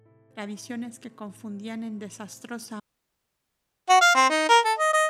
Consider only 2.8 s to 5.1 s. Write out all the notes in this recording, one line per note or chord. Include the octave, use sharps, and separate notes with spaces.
F#4
F5
C4
D#4
A#4
A4
D#5
D#5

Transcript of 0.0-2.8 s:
tradiciones que confundían en desastrosa